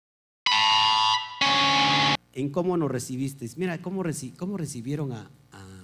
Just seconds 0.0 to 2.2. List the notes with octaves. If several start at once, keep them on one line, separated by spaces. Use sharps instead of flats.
A5 B5
D2 C#4